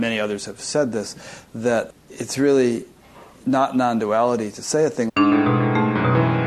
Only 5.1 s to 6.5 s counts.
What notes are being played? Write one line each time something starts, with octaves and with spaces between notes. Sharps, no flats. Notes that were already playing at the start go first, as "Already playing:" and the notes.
G#2 D4
A2
G#2 B2
A2
G#2 A3
F#2
B2
E3